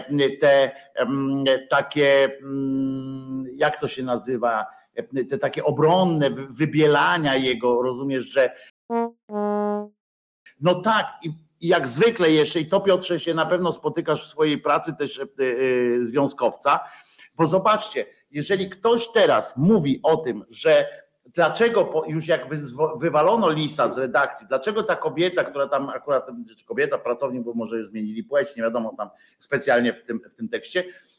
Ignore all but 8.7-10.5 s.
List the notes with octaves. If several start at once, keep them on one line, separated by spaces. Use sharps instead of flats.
A#3
G#3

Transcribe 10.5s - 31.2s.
no tak, i, jak zwykle jeszcze, i to Piotrze się na pewno spotykasz w swojej pracy też e, e, związkowca, bo zobaczcie, jeżeli ktoś teraz mówi o tym, że dlaczego już jak wywalono Lisa z redakcji, dlaczego ta kobieta, która tam akurat, czy kobieta, pracownik, bo może już zmienili płeć, nie wiadomo tam specjalnie w tym, w tym tekście,